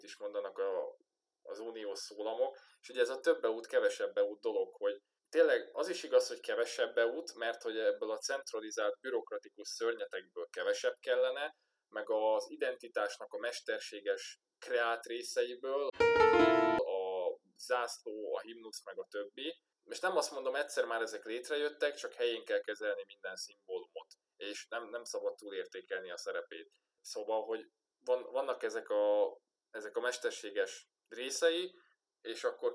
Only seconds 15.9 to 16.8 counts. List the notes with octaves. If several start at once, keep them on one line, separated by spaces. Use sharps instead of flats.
A#4
A#4
A4
F4
E4